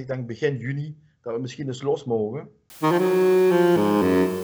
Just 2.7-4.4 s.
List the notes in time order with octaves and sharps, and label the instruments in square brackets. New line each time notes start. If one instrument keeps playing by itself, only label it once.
[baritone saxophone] D#3
F3
F#3
F3
G#2
F#2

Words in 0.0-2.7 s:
Ik denk begin juni dat we misschien eens los mogen.